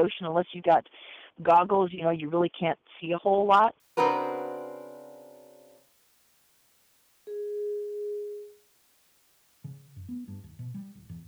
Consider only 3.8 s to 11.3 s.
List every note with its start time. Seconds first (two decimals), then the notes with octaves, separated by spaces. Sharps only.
3.97 C#3 C4 D4 F#4 A#4 B4
7.27 G#4
9.64 C#3
9.96 F#2
10.09 B3
10.28 G2
10.44 D#2
10.59 B2
10.74 G3
10.95 D1
11.09 E2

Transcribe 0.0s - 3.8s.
ocean unless you got goggles, you know, you really can't see a whole lot.